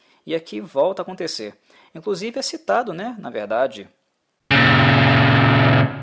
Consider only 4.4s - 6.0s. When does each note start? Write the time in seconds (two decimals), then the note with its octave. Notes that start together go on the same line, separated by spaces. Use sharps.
4.51 A#2 C#3